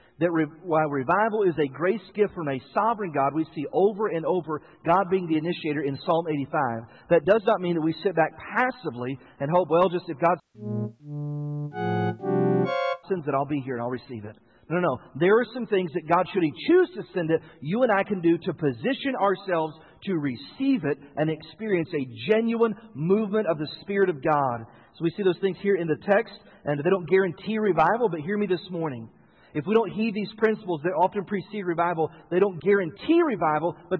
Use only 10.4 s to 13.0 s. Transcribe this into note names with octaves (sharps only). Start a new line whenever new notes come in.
A#2 G#3
D3
A2 F3 G#4 F#5
C3 F3 G3 D4 F#4 G4
C5 C#5 F5 C#6